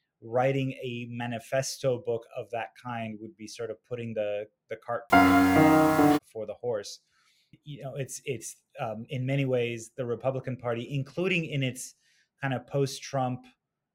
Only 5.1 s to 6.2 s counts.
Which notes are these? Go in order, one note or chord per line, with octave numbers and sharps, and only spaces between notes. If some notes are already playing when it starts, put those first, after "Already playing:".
F#2 F5
D#3
D3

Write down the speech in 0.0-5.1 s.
writing a manifesto book of that kind would be sort of putting the the cart